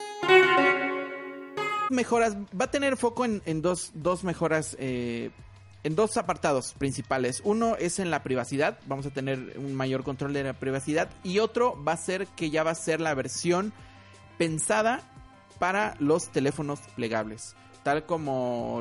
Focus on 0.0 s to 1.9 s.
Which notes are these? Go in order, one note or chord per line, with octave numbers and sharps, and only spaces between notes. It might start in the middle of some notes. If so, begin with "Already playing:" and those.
Already playing: G#4
F4
F#4
F4
C#4
G#4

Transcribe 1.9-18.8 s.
mejoras, va a tener foco en, dos, dos mejoras, eh, en dos apartados principales. Uno es en la privacidad, vamos a tener un mayor control de la privacidad. Y otro va a ser que ya va a ser la versión pensada para los teléfonos plegables. Tal como